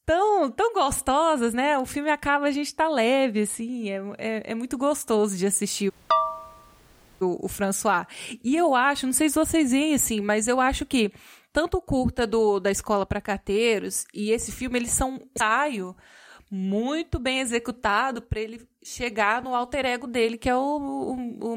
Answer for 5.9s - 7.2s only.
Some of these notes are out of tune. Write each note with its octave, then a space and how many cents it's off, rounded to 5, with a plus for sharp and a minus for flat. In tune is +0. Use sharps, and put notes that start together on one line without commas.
E5 -40 A#5 +25 D6 +0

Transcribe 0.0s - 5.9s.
tão, tão gostosas, né? O filme acaba, a gente tá leve, assim, é, é, é muito gostoso de assistir